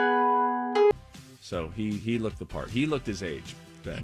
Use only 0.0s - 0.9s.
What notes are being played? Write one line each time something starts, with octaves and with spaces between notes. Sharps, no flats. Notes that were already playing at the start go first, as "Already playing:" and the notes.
Already playing: B3 G#4 B4
G#4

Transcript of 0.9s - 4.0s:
So he, he looked the part. He looked his age, Ben.